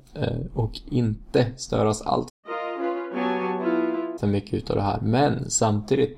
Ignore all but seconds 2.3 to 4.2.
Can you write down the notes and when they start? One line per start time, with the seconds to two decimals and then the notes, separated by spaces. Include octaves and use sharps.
2.46 F4 A#4 D#5
2.78 C#4 F4 B4
3.13 F#3 B3 G4 C#5 G#5 A5
3.58 B3 E4 F4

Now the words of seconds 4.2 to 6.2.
för mycket utav det här. Men samtidigt